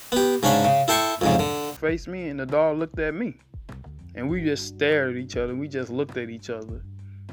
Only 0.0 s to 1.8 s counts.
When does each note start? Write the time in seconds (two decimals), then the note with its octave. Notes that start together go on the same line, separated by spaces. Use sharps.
0.12 B3 G4
0.43 G#2 C#3 C#4 D4 B5
0.64 C#3
0.88 E4 A4 G5 C6 C#6
1.21 F2 G#2 C#3
1.39 D3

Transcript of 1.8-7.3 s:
faced me and the dog looked at me. And we just stared at each other. We just looked at each other.